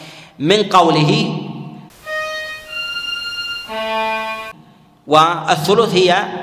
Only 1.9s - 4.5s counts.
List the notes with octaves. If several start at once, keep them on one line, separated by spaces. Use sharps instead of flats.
D#5
F6
A3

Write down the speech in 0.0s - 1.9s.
من قوله